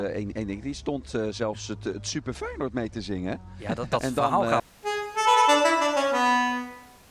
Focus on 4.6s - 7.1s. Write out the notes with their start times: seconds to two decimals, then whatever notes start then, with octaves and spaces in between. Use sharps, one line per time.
4.85 G#4
5.17 A4
5.27 B4
5.36 A4
5.48 D4
5.64 E4
5.81 D4
5.96 C#4
6.12 B3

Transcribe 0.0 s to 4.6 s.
uh, één, één ding. Die stond uh, zelfs het, het Super Feyenoord mee te zingen. Ja, dat, dat en dan, verhaal gaat.